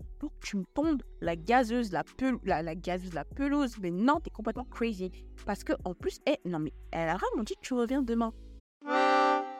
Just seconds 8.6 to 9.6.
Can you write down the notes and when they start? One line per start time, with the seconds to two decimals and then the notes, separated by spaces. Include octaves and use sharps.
8.84 D4
8.89 C4
8.93 G4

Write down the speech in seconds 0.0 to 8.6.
pour que tu me tondes la gazeuse, la, la, la gazeuse, la pelouse. Mais non, t'es complètement crazy. Parce que en plus, elle, non mais elle a vraiment dit tu reviens demain.